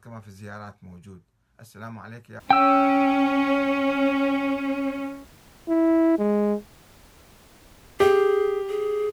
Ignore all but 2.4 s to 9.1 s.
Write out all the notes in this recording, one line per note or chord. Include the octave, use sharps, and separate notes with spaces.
C#4 G5 E6
E4
G#3
G4 G#4
G#4